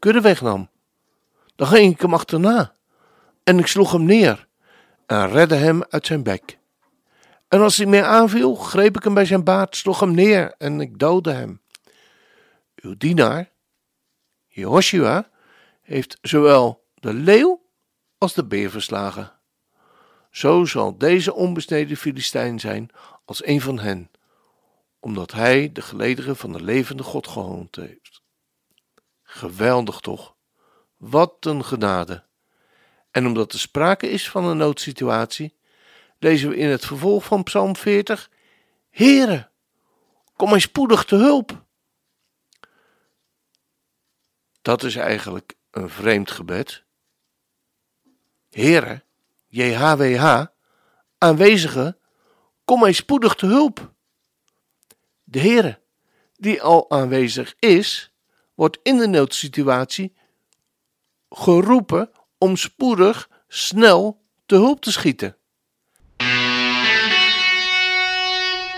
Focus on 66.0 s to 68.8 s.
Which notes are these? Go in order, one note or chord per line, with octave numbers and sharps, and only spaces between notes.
B2
A3
F#4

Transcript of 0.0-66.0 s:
kudde wegnam. Dan ging ik hem achterna en ik sloeg hem neer en redde hem uit zijn bek. En als hij mij aanviel, greep ik hem bij zijn baard, sloeg hem neer en ik doodde hem. Uw dienaar, Jehoshua, heeft zowel de leeuw als de beer verslagen. Zo zal deze onbesneden Filistijn zijn als een van hen, omdat hij de gelederen van de levende God gehoond heeft. Geweldig toch? Wat een genade. En omdat er sprake is van een noodsituatie, lezen we in het vervolg van Psalm 40: Heere, kom mij spoedig te hulp. Dat is eigenlijk een vreemd gebed. Heere, JHWH, aanwezige, kom mij spoedig te hulp. De Heere, die al aanwezig is, wordt in de noodsituatie geroepen om spoedig, snel te hulp te schieten.